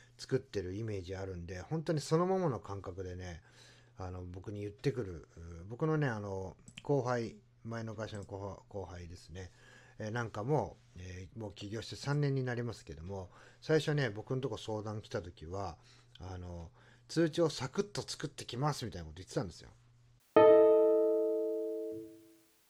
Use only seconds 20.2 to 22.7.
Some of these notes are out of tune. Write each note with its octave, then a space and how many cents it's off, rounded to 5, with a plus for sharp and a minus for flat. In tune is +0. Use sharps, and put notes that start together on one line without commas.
E4 +0 A4 +0 D#5 +0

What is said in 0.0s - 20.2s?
作ってるイメージあるんで、本当にそのままの感覚でね、あの、僕に言ってくる、僕のね、あの、後輩、前の会社の後輩ですね、えー、なんかも、えー、もう起業して3年になりますけども、最初ね、僕のとこ相談来た時は、あの、通知をサクッと作ってきますみたいなこと言ってたんですよ。